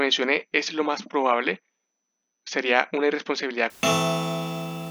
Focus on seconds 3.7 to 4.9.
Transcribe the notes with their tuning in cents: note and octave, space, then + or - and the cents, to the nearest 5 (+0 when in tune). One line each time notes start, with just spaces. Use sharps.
E3 +10 A3 +0 C4 -30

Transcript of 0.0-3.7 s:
mencioné es lo más probable. Sería una irresponsabilidad